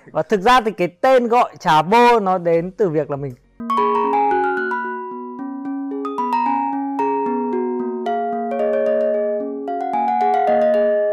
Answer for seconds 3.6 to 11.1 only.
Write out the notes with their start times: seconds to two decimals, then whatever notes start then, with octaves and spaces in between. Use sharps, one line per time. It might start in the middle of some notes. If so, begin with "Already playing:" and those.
Already playing: A#3
3.70 C#6
3.77 G#4 B5
3.95 A#5
4.04 C#4
4.13 G#5
4.31 F#4 F#6
4.44 F6
4.57 A#3 F#6
4.71 B5
4.85 F#4
5.11 B3
5.39 C#4
5.65 C#4
5.91 G#4
6.05 D#6
6.18 B3 B5
6.33 A#5
6.46 C#4 G#5
6.73 C#4
6.99 G#4 A#5
7.26 B3
7.53 F#4
7.79 A#3
8.06 G#4 F5
8.33 A#3
8.51 C#5
8.59 G#4 D#5
8.73 C#5
8.86 A#3 D#5
9.01 D#5
9.14 G#4
9.40 C#4
9.68 F#4 F5
9.81 F#5
9.93 A#3 G#5
10.08 F#5
10.21 G#4 F#5
10.34 F5
10.47 A#3 D#5
10.62 D#5
10.74 G#4 D#5